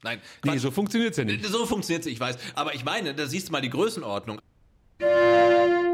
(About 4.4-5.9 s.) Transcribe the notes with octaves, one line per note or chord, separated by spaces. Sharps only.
F4 D5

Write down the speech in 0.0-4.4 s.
Nein, Nee, so funktioniert's ja nicht. so funktioniert's, ich weiß. Aber ich meine, da siehst du mal die Größenordnung.